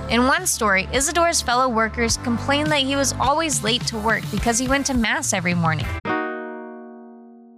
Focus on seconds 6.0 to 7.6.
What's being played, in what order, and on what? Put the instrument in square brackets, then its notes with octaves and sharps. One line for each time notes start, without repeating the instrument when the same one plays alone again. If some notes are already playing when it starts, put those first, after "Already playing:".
[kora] A#3 D#4 F#4